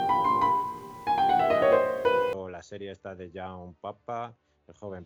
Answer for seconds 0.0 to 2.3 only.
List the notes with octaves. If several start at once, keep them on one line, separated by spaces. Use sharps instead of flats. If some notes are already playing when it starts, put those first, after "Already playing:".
Already playing: G5
B5
C6
B5
G#5
G5
F#5
E5
D#5
C#5
C5
B4